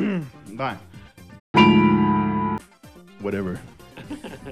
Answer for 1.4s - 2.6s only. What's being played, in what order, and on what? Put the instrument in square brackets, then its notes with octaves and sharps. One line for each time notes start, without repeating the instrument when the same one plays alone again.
[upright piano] D2 G#2 F3 B5 D7 F7